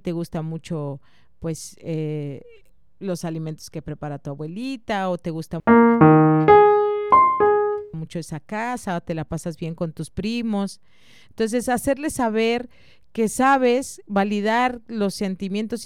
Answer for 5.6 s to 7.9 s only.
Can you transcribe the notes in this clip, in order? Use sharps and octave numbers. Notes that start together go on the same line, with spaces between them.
A#3
D#3
G#4
C6
G#4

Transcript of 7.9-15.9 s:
mucho esa casa o te la pasas bien con tus primos. Entonces, hacerle saber que sabes validar los sentimientos